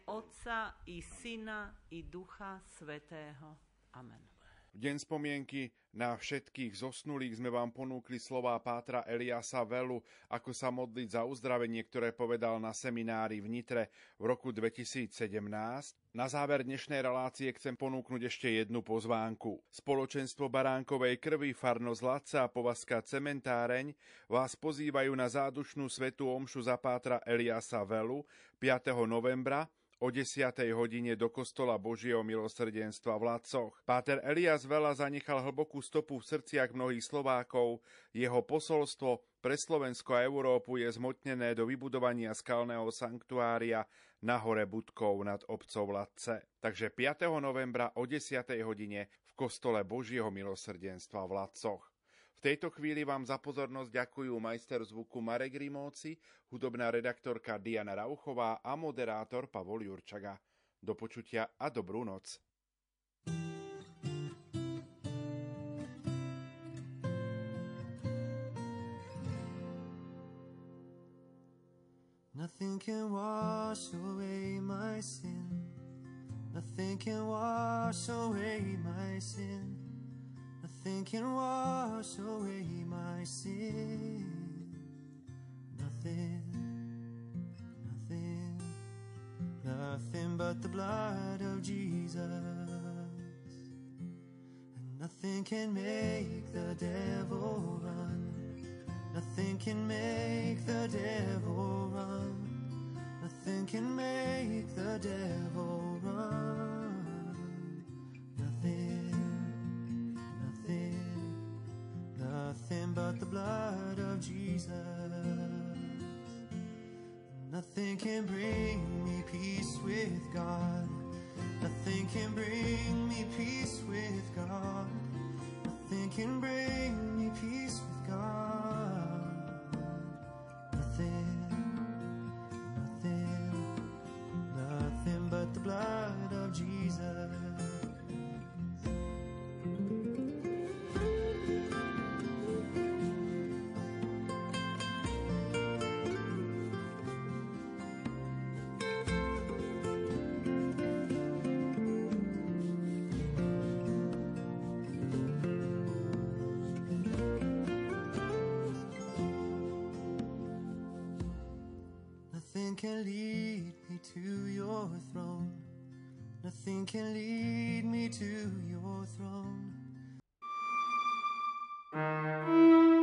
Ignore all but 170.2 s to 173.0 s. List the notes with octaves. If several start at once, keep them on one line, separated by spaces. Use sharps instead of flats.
D6
D#3
E4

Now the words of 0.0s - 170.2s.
Otca i Syna i Ducha Svetého. Amen. V deň spomienky na všetkých zosnulých sme vám ponúkli slová pátra Eliasa Velu, ako sa modliť za uzdravenie, ktoré povedal na seminári v Nitre v roku 2017. Na záver dnešnej relácie chcem ponúknuť ešte jednu pozvánku. Spoločenstvo Baránkovej krvi, Farno Zlatca a Povazka Cementáreň vás pozývajú na zádušnú svetú omšu za pátra Eliasa Velu 5. novembra o 10. hodine do kostola Božieho milosrdenstva v Lacoch. Páter Elias Vela zanechal hlbokú stopu v srdciach mnohých Slovákov. Jeho posolstvo pre Slovensko a Európu je zmotnené do vybudovania skalného sanktuária na hore Budkov nad obcov Latce. Takže 5. novembra o 10. hodine v kostole Božieho milosrdenstva v Lacoch. V tejto chvíli vám za pozornosť ďakujú majster zvuku Marek Rimóci, hudobná redaktorka Diana Rauchová a moderátor Pavol Jurčaga. Do počutia a dobrú noc. Nothing can wash away my sin. Nothing can wash away my sin. Nothing can wash away my sin. Nothing, nothing, nothing but the blood of Jesus. And nothing can make the devil run. Nothing can make the devil run. Nothing can make the devil run. Nothing but the blood of Jesus. Nothing can bring me peace with God. Nothing can bring me peace with God. Nothing can bring me peace with God. Nothing, nothing, nothing but the blood Nothing can lead me to your throne. Nothing can lead me to your throne.